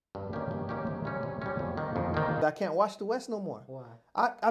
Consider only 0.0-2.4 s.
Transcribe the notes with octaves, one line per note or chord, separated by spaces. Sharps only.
G2
D#3 A#3 C#4 G4
G2
D#3 A#3 C#4 G4
C3
G3 C#4
C3
G3 C#4
F2
D#3 A#3
F2
D#3 A#3